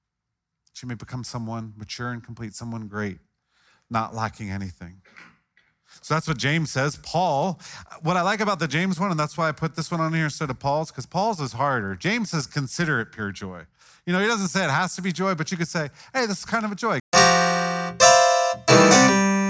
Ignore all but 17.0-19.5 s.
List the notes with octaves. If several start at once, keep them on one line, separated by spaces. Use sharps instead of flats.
F3 F#4 G4 A#5
C5 D5 E5 F5 B5
D#3 E3 G3 A3 E4
C3 G3 D5 F#5
G3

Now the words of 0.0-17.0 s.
you may become someone mature and complete, someone great, not lacking anything. So that's what James says. Paul, what I like about the James one, and that's why I put this one on here instead of Paul's, because Paul's is harder. James says, consider it pure joy. You know, he doesn't say it has to be joy, but you could say, hey, this is kind of a joy.